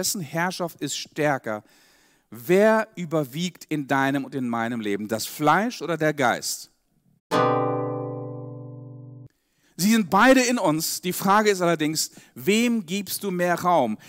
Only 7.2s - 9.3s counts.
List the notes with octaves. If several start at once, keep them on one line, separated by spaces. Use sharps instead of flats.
B2 D3 B3 C4 G4